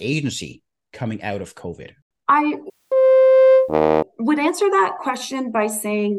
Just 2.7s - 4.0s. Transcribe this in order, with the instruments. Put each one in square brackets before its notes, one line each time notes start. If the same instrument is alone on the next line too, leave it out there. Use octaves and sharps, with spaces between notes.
[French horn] C5
D#2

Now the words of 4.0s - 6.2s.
would answer that question by saying